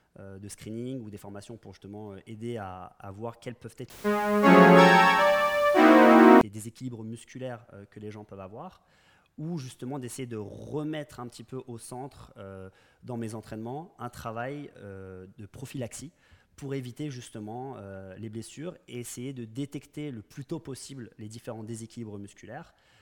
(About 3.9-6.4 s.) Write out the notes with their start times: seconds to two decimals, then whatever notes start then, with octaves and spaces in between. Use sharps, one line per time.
4.04 G#3
4.42 F3 F#3 A3 C#4 G#4 C#5
4.76 G5 A5 A#5 C#6 E6 G#6
5.18 D5
5.74 A#3 C4 D#4 E4 F#4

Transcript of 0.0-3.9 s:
euh, de screening ou des formations pour justement euh, aider à, voir quels peuvent être